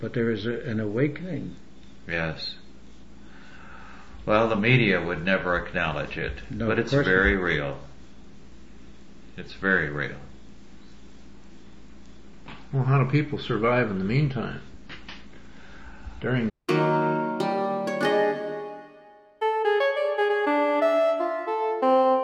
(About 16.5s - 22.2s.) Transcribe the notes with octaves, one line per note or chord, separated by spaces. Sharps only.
D#3 F#3 A#3
G3
C#5
D4 G#4 D#5
A4
G#4
C#5
D5
G#4
G#4
D4
E5
F4
A4
C4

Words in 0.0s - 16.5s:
but there is a, an awakening. Yes. Well, the media would never acknowledge it, No, but it's very real. It's very real. Well, how do people survive in the meantime? During